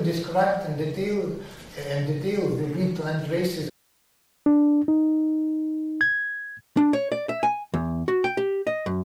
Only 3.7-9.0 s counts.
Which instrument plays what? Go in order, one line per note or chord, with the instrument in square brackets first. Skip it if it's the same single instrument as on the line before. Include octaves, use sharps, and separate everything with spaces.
[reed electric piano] D4
D#4
G#6
[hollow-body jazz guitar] D4
C#5
D5
E5
G#5
E2
F#4
G5
G4
D#5
F#2